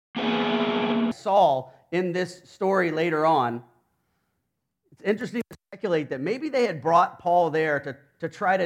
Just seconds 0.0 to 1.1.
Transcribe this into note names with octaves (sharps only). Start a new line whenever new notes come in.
A#3 B3 G#4 B4 E5